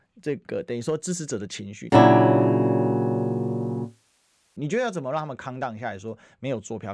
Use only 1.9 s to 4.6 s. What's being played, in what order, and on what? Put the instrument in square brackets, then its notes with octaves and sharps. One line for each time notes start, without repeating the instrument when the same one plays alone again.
[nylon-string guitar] A#2 C#3 F#3 D4 E4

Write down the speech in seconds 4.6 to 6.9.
你觉得要怎么让他们 calm down 下来说没有作票？